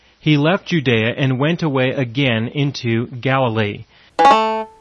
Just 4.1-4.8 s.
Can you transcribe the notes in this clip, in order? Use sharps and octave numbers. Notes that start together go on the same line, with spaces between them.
E3
C#4
A3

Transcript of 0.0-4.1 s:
he left Judea and went away again into Galilee.